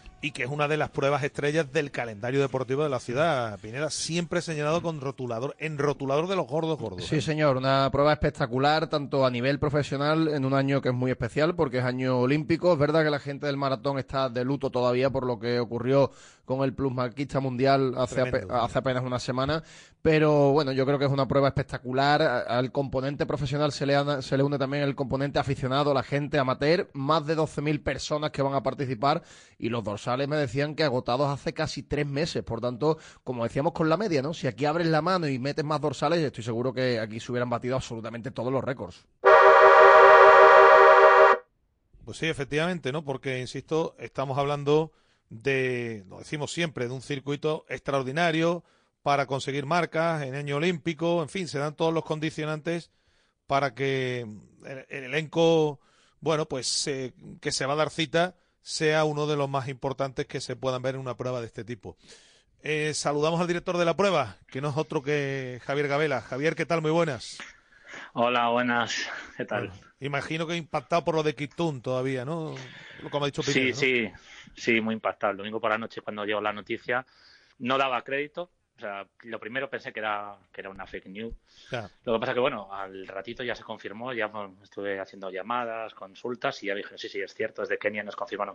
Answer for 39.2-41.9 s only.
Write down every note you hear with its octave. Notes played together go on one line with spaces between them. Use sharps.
G4 A#4 B4 C#5 D#5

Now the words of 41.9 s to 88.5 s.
Pues sí, efectivamente, ¿no? Porque, insisto, estamos hablando de, lo decimos siempre, de un circuito extraordinario para conseguir marcas en año olímpico, en fin, se dan todos los condicionantes para que el, el elenco, bueno, pues eh, que se va a dar cita sea uno de los más importantes que se puedan ver en una prueba de este tipo. Eh, saludamos al director de la prueba, que no es otro que Javier Gabela. Javier, ¿qué tal? Muy buenas. Hola, buenas. ¿Qué tal? Imagino que impactado por lo de Kitun todavía, ¿no? Como ha dicho Sí, Pineda, ¿no? sí, sí, muy impactado. El domingo por la noche cuando llegó la noticia no daba crédito. O sea, lo primero pensé que era, que era una fake news. Lo que pasa que, bueno, al ratito ya se confirmó, ya estuve haciendo llamadas, consultas y ya dije, sí, sí, es cierto, desde Kenia nos confirmaron